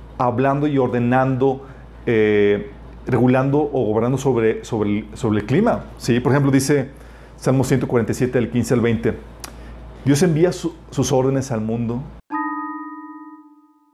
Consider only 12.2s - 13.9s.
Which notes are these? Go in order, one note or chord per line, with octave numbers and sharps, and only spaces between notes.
D4 D#4 A5 B5 D#6 A#6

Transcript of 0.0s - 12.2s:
hablando y ordenando, eh, regulando o gobernando sobre, sobre, el, sobre el clima. ¿sí? Por ejemplo, dice Salmo 147, del 15 al 20, Dios envía sus órdenes al mundo,